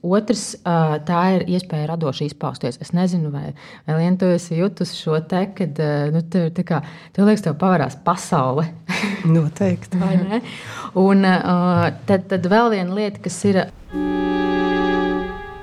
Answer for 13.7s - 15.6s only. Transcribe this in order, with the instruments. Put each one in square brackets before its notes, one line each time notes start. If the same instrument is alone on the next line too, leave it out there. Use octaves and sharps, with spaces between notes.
[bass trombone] F#3 [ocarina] D4 [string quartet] G4 G#4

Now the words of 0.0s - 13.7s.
Otrs, tā ir iespēja radoši izpausties. Es nezinu, vai Lienu, tu esi jutusi šo te, kad nu, tev, kā, tev liekas, tev pavērās pasaule. Noteikti. Un tad, tad vēl viena lieta, kas ir.